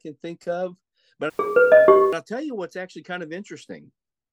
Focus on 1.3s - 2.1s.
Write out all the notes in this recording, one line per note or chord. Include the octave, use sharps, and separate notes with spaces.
G#4
B4
D#5
G4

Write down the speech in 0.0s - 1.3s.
can think of. But